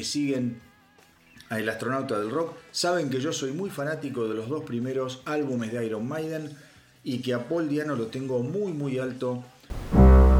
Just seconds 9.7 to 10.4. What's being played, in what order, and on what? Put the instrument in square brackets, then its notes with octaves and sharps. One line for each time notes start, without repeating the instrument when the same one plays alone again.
[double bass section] C2